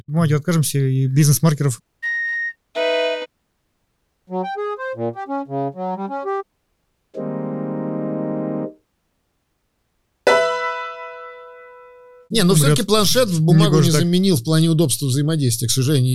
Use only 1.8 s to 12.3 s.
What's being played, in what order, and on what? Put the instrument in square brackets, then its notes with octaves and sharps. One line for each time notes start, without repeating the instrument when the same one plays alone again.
[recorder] A#6
[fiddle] D#4 B4 [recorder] E5
[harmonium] F#3
G5
G#4
C5
A#2
G4
C#4
C#3
F#3
G3
C#4
G4
[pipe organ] D#3 G3 G#3 A#3 C4 D#4
[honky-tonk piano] B4 E5 B5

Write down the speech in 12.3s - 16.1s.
Не, но все-таки планшет в бумагу не заменил в плане удобства взаимодействия, к сожалению.